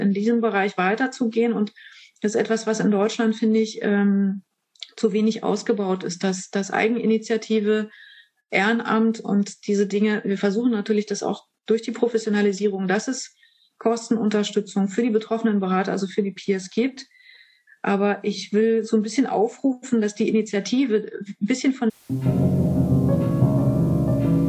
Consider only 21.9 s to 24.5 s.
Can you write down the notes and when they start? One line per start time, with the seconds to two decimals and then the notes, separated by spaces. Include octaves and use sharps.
22.10 C3
22.26 F#1
22.43 F#1
22.59 E2
22.76 C3
22.92 F#1
23.08 E3 C#5
23.25 C#2
23.42 C#2
23.58 C3 D5
23.75 E3
23.92 C#2
24.08 C#3 D5
24.25 E3